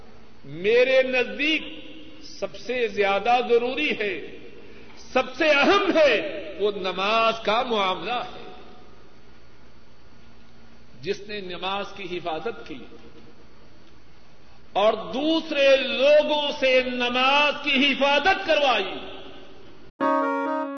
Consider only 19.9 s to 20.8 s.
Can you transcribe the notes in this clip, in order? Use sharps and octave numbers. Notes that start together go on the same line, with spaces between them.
C#4 D#4
A#4
D#4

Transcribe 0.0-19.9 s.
میرے نزدیک سب سے زیادہ ضروری ہے، سب سے اہم ہے، وہ نماز کا معاملہ ہے۔ جس نے نماز کی حفاظت کی اور دوسرے لوگوں سے نماز کی حفاظت کروائی۔